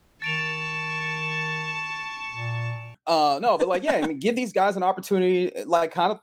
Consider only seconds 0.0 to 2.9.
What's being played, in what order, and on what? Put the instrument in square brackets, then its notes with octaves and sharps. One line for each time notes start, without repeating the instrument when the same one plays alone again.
[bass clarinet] D#3 [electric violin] A5 C#6 [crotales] A6 D7 F7
[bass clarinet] A#2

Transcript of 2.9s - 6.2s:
Uh, no, but like, yeah, I mean, give these guys an opportunity, like, kind of